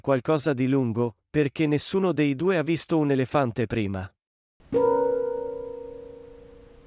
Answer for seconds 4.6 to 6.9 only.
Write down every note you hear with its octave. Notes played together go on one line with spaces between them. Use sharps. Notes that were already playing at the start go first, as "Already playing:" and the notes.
C#4 A#4 B4